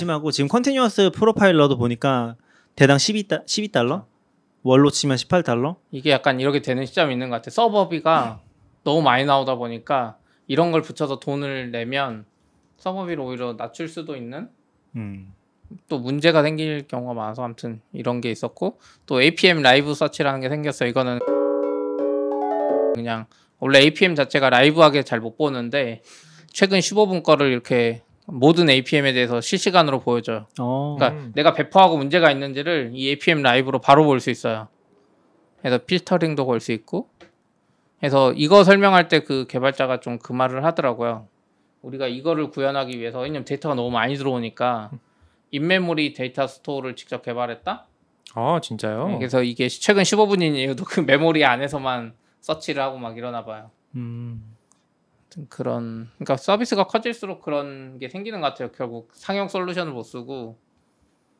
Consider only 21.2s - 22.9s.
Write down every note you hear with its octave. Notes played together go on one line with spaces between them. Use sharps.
B4
D4 G#4 C#5
B4
D4 G#4 C#5
G#5
F#5
E5
D5
C#4 F#4 A4 C#5